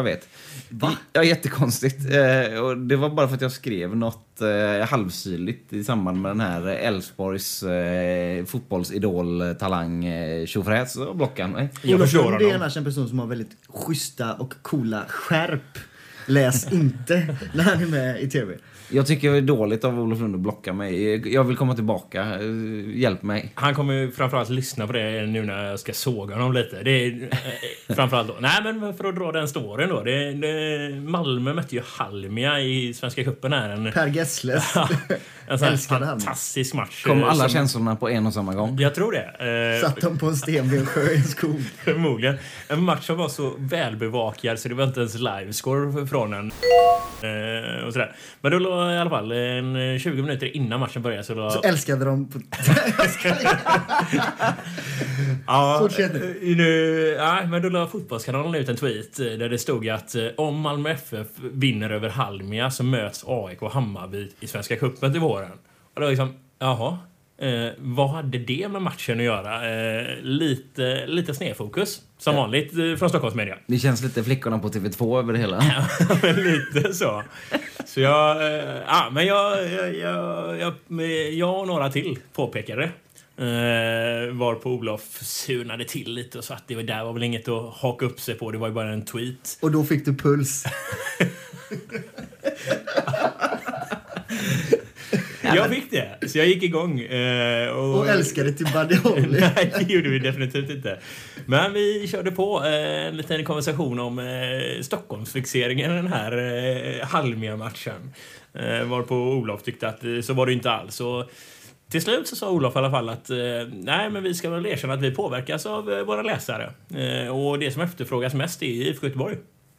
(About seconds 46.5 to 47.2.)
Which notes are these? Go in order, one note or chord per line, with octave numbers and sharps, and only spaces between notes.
B4
F5
C#6